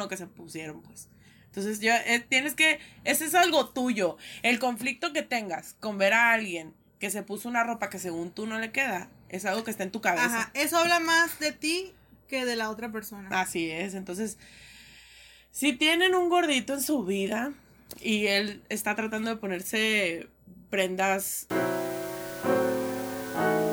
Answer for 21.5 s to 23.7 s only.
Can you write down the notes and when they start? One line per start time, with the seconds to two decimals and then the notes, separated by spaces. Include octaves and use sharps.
21.51 C3 F#3 C4 E4
22.43 A2 F#3 C4 F#4 C5
23.34 E3 A3 D#4 F#4 A4